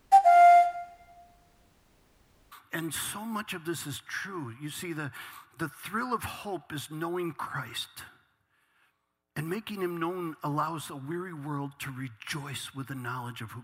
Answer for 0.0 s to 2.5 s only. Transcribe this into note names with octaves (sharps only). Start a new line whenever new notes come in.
G5
F5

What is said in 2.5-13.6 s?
and so much of this is true. You see, the, the thrill of hope is knowing Christ. And making him known allows a weary world to rejoice with the knowledge of who